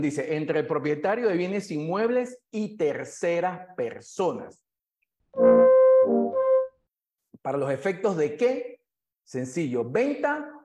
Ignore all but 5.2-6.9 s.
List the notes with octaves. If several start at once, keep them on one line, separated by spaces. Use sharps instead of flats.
G2 F3 A#3 C5
G2 G3 A#3
C5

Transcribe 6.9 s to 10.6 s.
¿Para los efectos de qué? Sencillo, venta